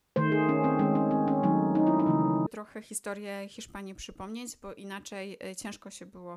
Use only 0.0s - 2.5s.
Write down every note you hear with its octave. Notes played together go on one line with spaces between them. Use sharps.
D#3 A3 C5
G#4
C#4
C4
D#3 G#3 C#4
C#4
C4
C#4
D#3 F#3 A3 D#4
D#4
E4
D#4
C#3 E3 A3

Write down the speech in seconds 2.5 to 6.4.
trochę historię Hiszpanii przypomnieć, bo inaczej e, ciężko się było